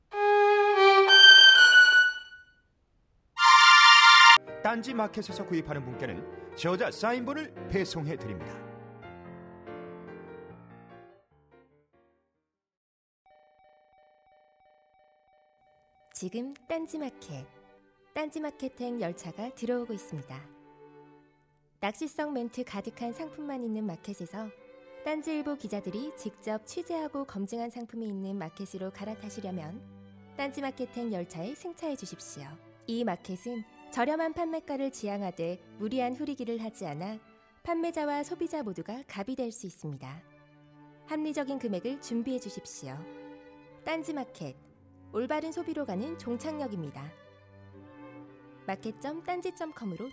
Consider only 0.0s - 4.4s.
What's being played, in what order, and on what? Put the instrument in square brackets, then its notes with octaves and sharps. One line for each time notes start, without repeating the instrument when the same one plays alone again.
[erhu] G#4
G4
G6
F#6
[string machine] A#5 C6 D6 F6 A6